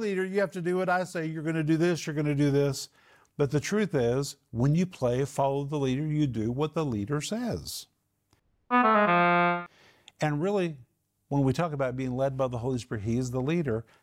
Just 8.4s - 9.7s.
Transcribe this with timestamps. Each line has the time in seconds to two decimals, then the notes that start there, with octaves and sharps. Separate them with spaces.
8.72 B3
8.84 A3
8.95 G#3
9.07 F3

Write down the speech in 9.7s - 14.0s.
And really, when we talk about being led by the Holy Spirit, He is the leader.